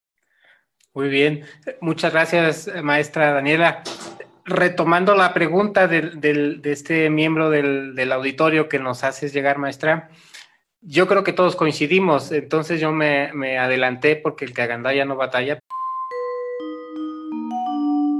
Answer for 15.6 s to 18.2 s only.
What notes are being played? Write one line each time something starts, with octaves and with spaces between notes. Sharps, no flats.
C6
B4
D#4
D#4
A#3
F#5
D4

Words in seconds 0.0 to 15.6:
Muy bien, muchas gracias, maestra Daniela retomando la pregunta de este miembro del, auditorio que nos haces llegar, maestra, yo creo que todos coincidimos, entonces yo me, adelanté porque el que ya no batalla,